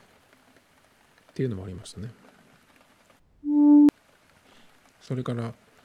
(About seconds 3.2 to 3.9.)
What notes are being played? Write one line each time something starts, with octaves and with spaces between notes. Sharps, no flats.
D4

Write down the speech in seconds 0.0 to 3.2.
ていうのもありましたね。